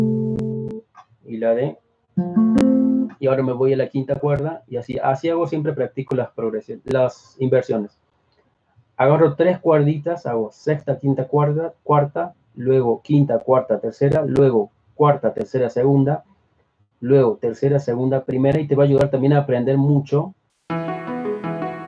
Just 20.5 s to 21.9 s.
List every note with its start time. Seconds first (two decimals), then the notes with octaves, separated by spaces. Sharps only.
20.70 E3
20.88 F#4
21.07 B3
21.25 G#3
21.44 E3
21.62 F#4